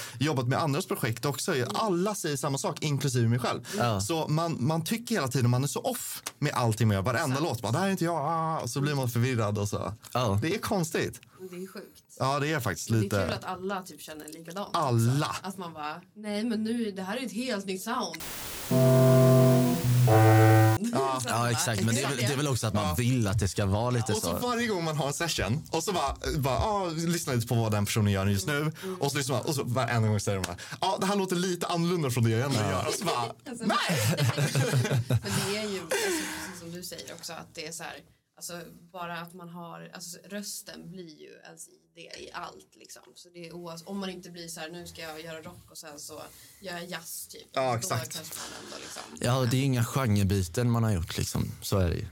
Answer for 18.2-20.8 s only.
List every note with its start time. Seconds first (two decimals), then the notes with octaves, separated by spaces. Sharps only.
18.71 C3 F3 B3
19.84 B2
20.07 A2 A4 E5 F#5